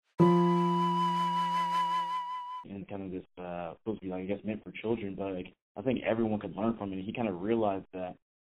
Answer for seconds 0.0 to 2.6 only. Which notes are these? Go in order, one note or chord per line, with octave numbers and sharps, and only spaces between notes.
F3 B5